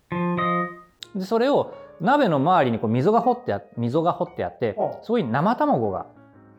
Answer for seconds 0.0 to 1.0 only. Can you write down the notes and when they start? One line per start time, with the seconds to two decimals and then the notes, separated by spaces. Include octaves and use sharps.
0.12 F3
0.37 F3 D#5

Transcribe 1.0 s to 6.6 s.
でそれを鍋の周りにこう溝が掘ってあ溝が掘ってあってあそこに生卵が